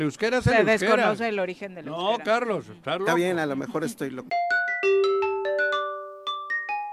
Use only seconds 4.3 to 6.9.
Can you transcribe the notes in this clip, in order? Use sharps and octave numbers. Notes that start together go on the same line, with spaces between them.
F5
F#6
B6
G4
E6
A5
D5
F#6
D6
D6
A#6
G#5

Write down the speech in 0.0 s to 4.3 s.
euskera es Se el euskera. desconoce el origen del No, euskera. Carlos, estás loco. Está bien, a lo mejor estoy loco.